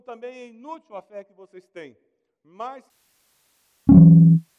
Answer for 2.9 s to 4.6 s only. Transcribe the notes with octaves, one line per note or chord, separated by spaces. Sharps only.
E3 F#3 G#3 C#4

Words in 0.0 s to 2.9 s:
também é inútil a fé que vocês têm. Mais